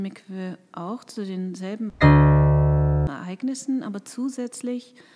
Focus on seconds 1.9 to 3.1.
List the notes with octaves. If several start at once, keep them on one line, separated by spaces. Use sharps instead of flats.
D2 D#5 A#6 C7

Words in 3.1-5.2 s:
Ereignissen, aber zusätzlich